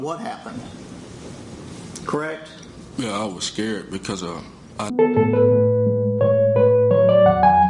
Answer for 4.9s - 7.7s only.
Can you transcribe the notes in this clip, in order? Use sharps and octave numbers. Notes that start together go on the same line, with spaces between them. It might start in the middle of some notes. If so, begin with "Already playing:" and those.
Already playing: B3
A4
A2 A4
B4
A2
G#3
A2 C#5
A2 B4
F#3 C#5
D5
E2 F#5
G#5